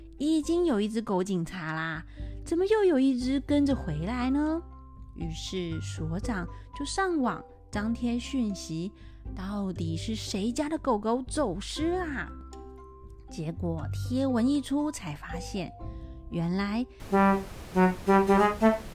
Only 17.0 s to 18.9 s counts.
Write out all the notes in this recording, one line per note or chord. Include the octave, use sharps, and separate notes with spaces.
G3
F#3
G3
G3
G#3
A3